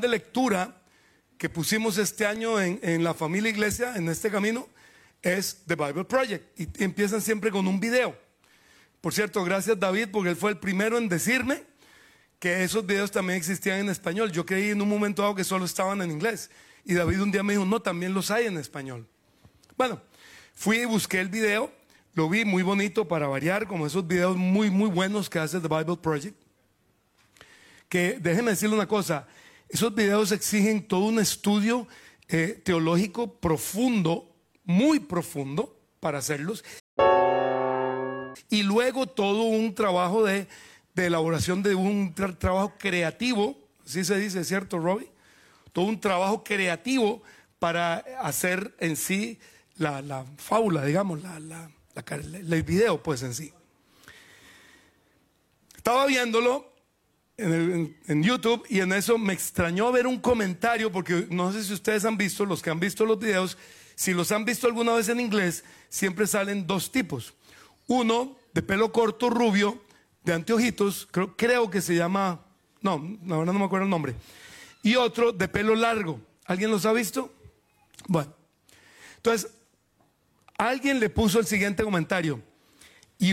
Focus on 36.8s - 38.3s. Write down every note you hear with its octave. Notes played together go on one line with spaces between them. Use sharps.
C3 F#4 A4 C#5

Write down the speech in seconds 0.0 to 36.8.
de lectura que pusimos este año en, en la familia iglesia, en este camino, es The Bible Project. Y empiezan siempre con un video. Por cierto, gracias David, porque él fue el primero en decirme que esos videos también existían en español. Yo creí en un momento dado que solo estaban en inglés. Y David un día me dijo, no, también los hay en español. Bueno, fui y busqué el video, lo vi muy bonito para variar, como esos videos muy, muy buenos que hace The Bible Project. Que déjenme decirle una cosa, esos videos exigen todo un estudio eh, teológico profundo, muy profundo para hacerlos,